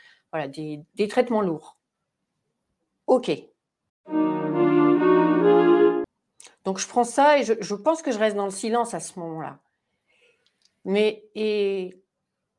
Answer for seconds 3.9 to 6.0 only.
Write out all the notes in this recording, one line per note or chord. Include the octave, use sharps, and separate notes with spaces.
D#3 F#3 A#3 D4 D#4
D4 F4
F3 A#3 D4 D#4 F#4
F4 G#4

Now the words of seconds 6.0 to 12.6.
Donc, je prends ça et je, pense que je reste dans le silence à ce moment-là. Mais, et